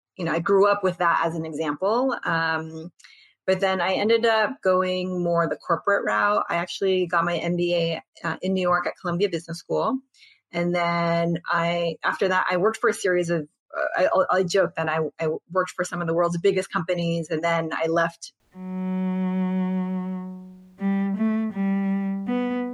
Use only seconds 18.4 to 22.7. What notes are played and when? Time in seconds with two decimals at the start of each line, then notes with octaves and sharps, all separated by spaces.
18.56 F#3
20.80 G3
21.17 A3
21.53 G3
22.28 B3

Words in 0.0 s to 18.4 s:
you know, I grew up with that as an example. Um, but then I ended up going more the corporate route. I actually got my MBA uh, in New York at Columbia Business School. And then I, after that, I worked for a series of, uh, I, I, joke that I, I, worked for some of the world's biggest companies, and then I left.